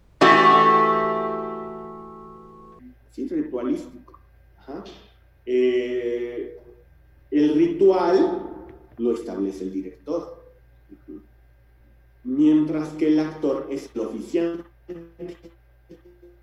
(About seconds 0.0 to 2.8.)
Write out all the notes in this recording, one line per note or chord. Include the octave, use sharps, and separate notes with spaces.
E3 A3 F#4 G4